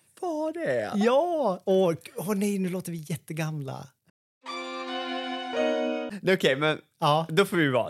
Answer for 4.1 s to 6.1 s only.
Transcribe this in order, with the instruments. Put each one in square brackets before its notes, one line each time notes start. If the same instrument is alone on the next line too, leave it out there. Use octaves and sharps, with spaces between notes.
[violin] C4 F4 [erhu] D6
[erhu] F#5
[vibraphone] B3 D#4 [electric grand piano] A#4 C#5 D#5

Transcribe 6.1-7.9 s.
Okej, men Ja. då får vi vara.